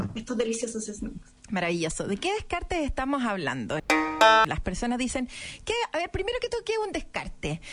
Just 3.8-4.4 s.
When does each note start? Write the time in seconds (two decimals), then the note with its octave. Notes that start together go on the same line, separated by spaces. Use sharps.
3.90 D#3
4.21 A3